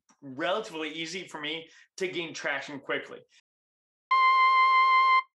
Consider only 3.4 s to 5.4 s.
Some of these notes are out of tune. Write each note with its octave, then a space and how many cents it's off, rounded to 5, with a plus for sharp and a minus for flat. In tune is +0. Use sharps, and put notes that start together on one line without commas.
C6 +0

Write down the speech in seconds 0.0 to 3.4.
relatively easy for me to gain traction quickly.